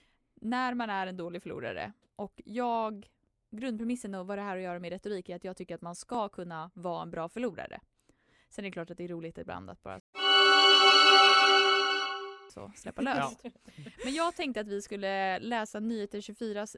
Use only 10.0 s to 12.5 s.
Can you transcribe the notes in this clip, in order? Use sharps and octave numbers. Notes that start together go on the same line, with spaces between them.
G4 C#6 E6 F#6